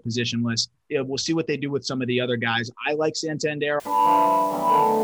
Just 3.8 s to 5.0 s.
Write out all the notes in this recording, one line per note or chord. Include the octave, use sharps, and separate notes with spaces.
D4 B4
F3 D4 E5 B5
G3
E3 F#3 G3 B3
D3 D#3 A3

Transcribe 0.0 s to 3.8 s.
positionless. Yeah, we'll see what they do with some of the other guys. I like Santander